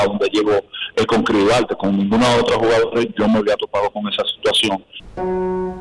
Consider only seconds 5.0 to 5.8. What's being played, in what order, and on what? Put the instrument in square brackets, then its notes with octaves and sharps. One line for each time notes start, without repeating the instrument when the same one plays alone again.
[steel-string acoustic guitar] F#3